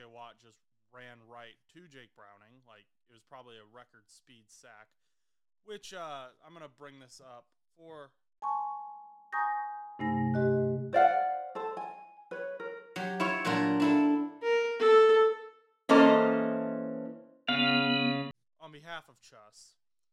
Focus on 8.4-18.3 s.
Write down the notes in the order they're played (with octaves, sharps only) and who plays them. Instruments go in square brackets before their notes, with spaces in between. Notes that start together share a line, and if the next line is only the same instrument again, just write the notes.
[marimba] G#5 A5 C6 C#6
G#5 A#5 C#6 D#6 G6 A#6
G2 C3 A3 D#4 G#5 A#6
G#2 G4 D#5 F#6
[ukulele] C5 D5 F5 F#5
A4 C5 A5
G#5
B4 C#5
A#4
[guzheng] F#3 G4
E4 F4 C#5
A#2 F#3 D4 F4 A#4
D4 E4 A4
[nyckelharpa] A#4
A4
[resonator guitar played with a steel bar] E3 A#3 C#4 A4 C5 D#5
[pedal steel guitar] C#3 F5 [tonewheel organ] B3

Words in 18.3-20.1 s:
on behalf of Chus